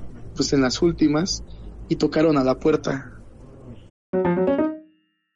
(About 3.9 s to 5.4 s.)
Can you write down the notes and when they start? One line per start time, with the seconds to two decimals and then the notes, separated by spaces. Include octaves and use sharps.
4.13 F#3
4.25 F3
4.37 F#3
4.47 C#4
4.58 D#4